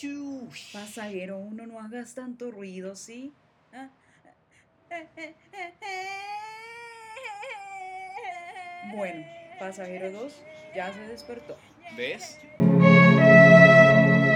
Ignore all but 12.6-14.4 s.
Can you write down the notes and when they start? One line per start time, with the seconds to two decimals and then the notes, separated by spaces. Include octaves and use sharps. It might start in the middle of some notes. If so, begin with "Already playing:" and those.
Already playing: C#3 F3 A3
12.82 C#5
13.22 E5
14.02 E5